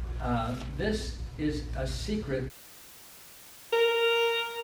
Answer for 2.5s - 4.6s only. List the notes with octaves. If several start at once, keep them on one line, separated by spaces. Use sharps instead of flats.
A#4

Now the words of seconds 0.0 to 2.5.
uh, this is a secret